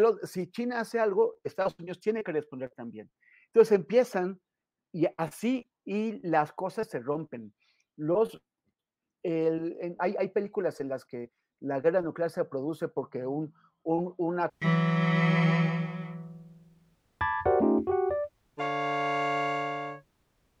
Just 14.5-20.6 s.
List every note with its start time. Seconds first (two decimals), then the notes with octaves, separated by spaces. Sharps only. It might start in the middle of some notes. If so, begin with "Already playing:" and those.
14.61 E3 F#3
17.21 A5 B5 D6 G#6 A6
17.45 F#4 G4 A#4 C5 D5 F#5
17.60 A3 C#4 D#4 F4 G4
17.87 F#4 G4 F#5
18.11 D5
18.58 D3 C#5 F5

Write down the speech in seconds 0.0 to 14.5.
lo, si China hace algo, Estados Unidos tiene que responder también. Entonces empiezan y así y las cosas se rompen. Los, hay, hay, películas en las que la guerra nuclear se produce porque un, una